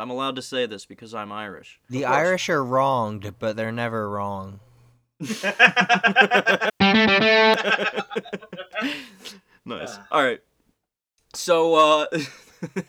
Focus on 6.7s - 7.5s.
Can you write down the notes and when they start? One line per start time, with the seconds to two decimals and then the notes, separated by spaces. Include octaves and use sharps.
6.81 G3
6.94 A3
7.08 G3
7.21 A3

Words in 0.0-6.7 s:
I'm allowed to say this because I'm Irish. The. Irish are wronged, but they're never wrong.